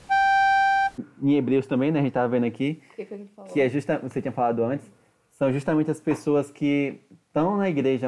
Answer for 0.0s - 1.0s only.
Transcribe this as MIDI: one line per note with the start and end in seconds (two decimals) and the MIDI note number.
0.10 0.86 79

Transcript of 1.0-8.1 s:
e em Hebreus também, né, a gente estava vendo aqui, que que que é justa, você tinha falado antes, são justamente as pessoas que estão na igreja